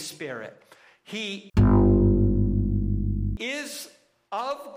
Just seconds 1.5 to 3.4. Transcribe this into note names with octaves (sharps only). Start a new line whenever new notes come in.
G1 G#2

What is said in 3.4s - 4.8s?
is of